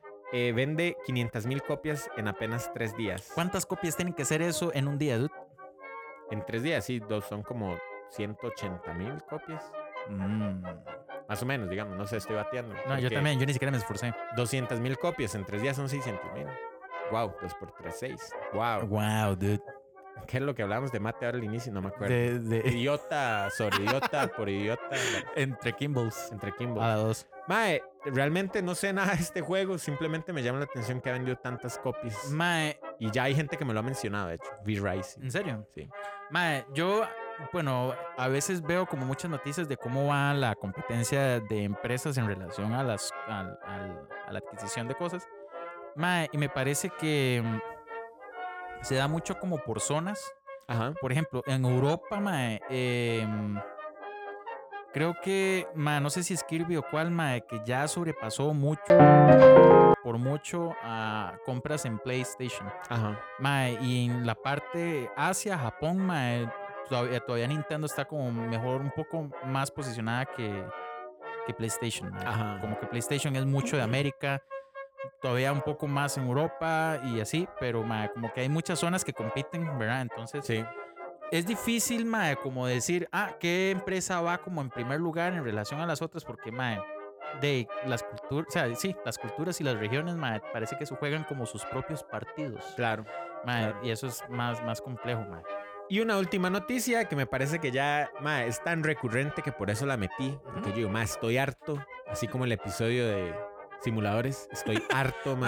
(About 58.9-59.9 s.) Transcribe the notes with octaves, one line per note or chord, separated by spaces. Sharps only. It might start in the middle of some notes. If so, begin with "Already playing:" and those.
Already playing: F3 D5
D3
C4 D#5
C5
F3 A#4
G#4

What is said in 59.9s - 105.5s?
por mucho a compras en PlayStation. Ajá. Mae, y en la parte Asia, Japón, mae, todavía, todavía Nintendo está como mejor, un poco más posicionada que, que PlayStation. Ajá. Como que PlayStation es mucho de América, todavía un poco más en Europa y así, pero como que hay muchas zonas que compiten, ¿verdad? Entonces, Sí. es difícil, como decir, ah, qué empresa va como en primer lugar en relación a las otras, porque, mae, de las culturas, o sea, sí, las culturas y las regiones, parece que se juegan como sus propios partidos. Claro. Y eso es más, más complejo, mae. Y una última noticia que me parece que ya, ma, es tan recurrente que por eso la metí. Porque yo digo, ma, estoy harto. Así como el episodio de simuladores. Estoy harto, ma.